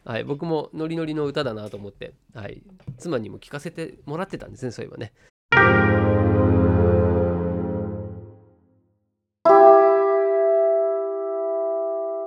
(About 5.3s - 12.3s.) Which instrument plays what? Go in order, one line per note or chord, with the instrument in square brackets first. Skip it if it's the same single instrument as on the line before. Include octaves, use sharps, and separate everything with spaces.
[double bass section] F2 G#2 [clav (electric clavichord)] G4 A#4
[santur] E4 G4